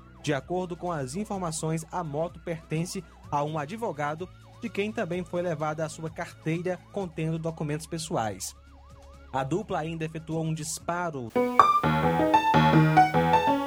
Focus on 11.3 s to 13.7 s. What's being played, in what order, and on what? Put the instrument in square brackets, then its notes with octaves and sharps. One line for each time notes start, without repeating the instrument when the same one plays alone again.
[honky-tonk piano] B3
D6
D#2
E2
D#4
A5
D#2
D#3
F#5
E2
A5
C#4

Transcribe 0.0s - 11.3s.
De acordo com as informações, a moto pertence a um advogado, de quem também foi levada a sua carteira contendo documentos pessoais. A dupla ainda efetuou um disparo